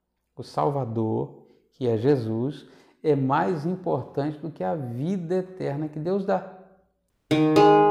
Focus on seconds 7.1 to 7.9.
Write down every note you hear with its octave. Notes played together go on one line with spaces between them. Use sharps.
D#3
G#3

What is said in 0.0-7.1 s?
o Salvador, que é Jesus, é mais importante do que a vida eterna que Deus dá.